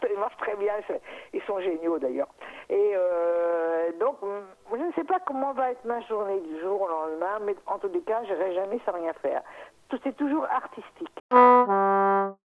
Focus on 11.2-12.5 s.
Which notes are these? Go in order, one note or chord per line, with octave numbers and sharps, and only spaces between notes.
B3
G3